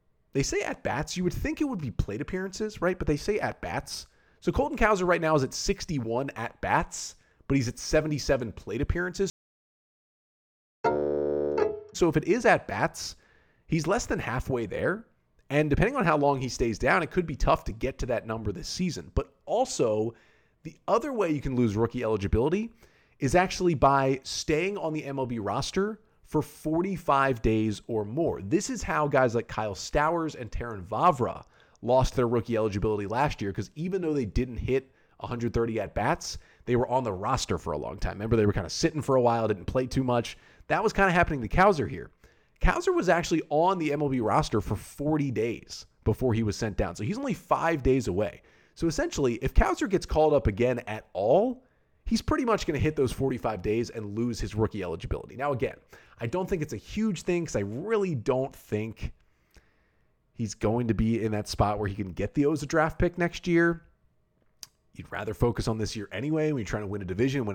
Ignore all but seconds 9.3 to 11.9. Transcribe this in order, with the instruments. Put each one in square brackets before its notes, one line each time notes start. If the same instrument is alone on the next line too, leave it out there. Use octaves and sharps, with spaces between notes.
[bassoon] D2 [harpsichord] A4 F5 A#5
[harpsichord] E4 G#4 A4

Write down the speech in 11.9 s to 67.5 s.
So if it is at bats, he's less than halfway there. And depending on how long he stays down, it could be tough to get to that number this season. But also, the other way you can lose rookie eligibility is actually by staying on the MLB roster for 45 days or more. This is how guys like Kyle Stowers and Terrin Vavra lost their rookie eligibility last year because even though they didn't hit 130 at bats, they were on the roster for a long time. Remember, they were kind of sitting for a while, didn't play too much. That was kind of happening to Cowser here. Cowser was actually on the MLB roster for 40 days before he was sent down. So he's only five days away. So essentially, if Cowser gets called up again at all, he's pretty much going to hit those 45 days and lose his rookie eligibility. Now, again, I don't think it's a huge thing because I really don't think he's going to be in that spot where he can get the O's a draft pick next year. You'd rather focus on this year anyway when you're trying to win a division, win